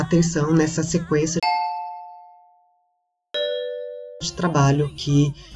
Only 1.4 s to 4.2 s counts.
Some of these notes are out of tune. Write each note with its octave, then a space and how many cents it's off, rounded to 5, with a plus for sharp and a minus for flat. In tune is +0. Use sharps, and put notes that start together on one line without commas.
F5 +40 A5 +0
B4 +0 D5 +0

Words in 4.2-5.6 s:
de trabalho que